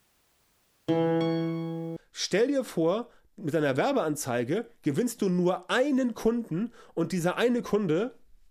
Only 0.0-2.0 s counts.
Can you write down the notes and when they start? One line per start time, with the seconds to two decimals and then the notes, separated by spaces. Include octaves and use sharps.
0.88 E3
1.21 C#6